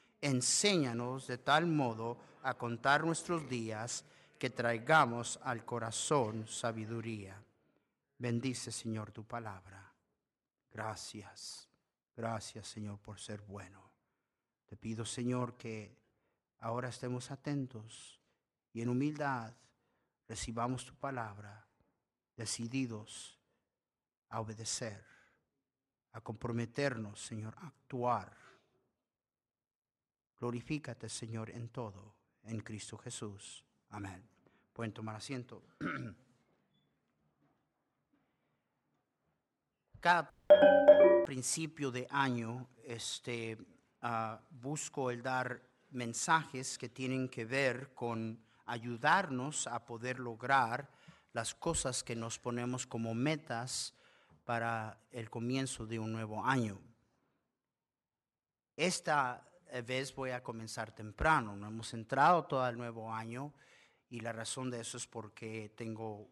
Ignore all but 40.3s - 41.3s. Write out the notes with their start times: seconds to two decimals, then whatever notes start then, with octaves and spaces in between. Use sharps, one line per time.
40.50 D5
40.62 C#4 C#5
40.88 D5
41.00 F4 G#4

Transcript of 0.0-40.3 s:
enséñanos de tal modo a contar nuestros días que traigamos al corazón sabiduría. Bendice, Señor, tu palabra. Gracias, gracias, Señor, por ser bueno. Te pido, Señor, que ahora estemos atentos y en humildad recibamos tu palabra, decididos a obedecer, a comprometernos, Señor, a actuar. Glorifícate, Señor, en todo, en Cristo Jesús. Amén. Pueden tomar asiento. Cada